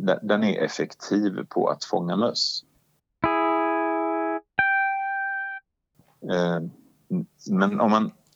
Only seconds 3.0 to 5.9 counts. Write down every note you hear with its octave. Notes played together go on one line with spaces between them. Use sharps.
E4 G#4
G5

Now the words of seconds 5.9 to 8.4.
Eh, men om man